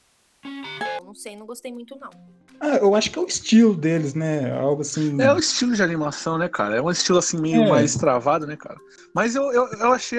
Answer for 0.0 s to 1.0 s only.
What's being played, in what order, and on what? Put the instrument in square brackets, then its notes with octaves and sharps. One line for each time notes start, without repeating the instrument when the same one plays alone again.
[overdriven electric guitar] C#4
G4 A#5
[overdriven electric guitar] A4 C5 [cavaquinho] G#5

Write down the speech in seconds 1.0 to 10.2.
não sei, não gostei muito não. Ah, eu acho que é o estilo deles, né? Algo assim. É o estilo de animação, né, cara? É um estilo assim meio É. mais travado, né, cara? Mas eu, eu, eu achei